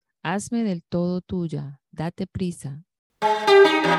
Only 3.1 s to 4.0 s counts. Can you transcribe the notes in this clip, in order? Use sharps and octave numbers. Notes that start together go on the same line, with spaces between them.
G#3
G4
D#4
E2